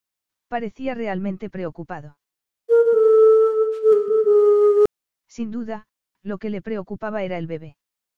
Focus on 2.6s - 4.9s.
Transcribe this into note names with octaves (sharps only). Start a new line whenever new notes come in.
A#4
A#4
A4
A4
G#4
A4
G#4